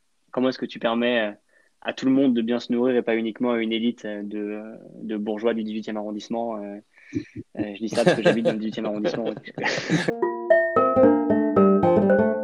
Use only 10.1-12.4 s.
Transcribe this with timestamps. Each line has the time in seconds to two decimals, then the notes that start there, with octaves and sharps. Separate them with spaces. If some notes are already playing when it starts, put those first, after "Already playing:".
Already playing: A#3
10.22 F4
10.50 E5
10.76 C4 A#4
10.96 C4
11.03 A#3 D4
11.30 A3 E5
11.56 G3 A#4
11.83 F3 G5
11.96 A3
12.02 G3
12.10 C5
12.18 A3